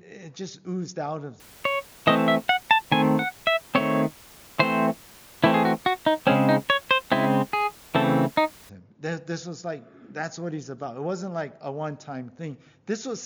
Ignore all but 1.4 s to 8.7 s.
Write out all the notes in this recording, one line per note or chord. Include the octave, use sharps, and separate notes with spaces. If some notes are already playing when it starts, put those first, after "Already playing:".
C#5
E3 A3 C4 D#5
E5
F#5
A5
D#3 A3 C4 G#5
F#5
E5
D#3 A3 C4 C#5
E3 A3 C4 C5
E3 A3 C4 E4
G#4
F#4
F#4
D#4
C#3 G#3 C4 C#4
D#4
C#5
C5
C#3 G#3 C4 E4
G#4
C#3 E3 A3 C4 A4
D#4